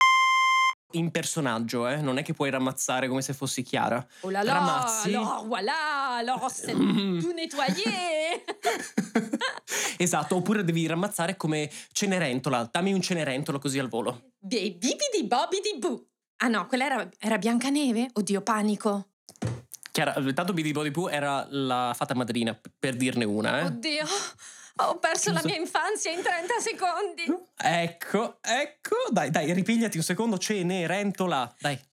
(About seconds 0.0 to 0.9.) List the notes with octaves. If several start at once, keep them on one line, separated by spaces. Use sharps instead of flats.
C6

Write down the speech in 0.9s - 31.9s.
in personaggio, eh? Non è che puoi ramazzare come se fossi Chiara. Oh là là, Ramazzi. alors voilà, Mm. tout nettoyé. Esatto, oppure devi ramazzare come Cenerentola. Dammi un Cenerentola così al volo. Dei bibi di bobi di bu. Ah no, quella era, era Biancaneve? Oddio, panico. Chiara, tanto Bidi Body Poo era la fata madrina, per dirne una, eh? Oddio, ho perso la mia infanzia in 30 secondi. Ecco, ecco. Dai, dai, ripigliati un secondo. Cenerentola. Dai.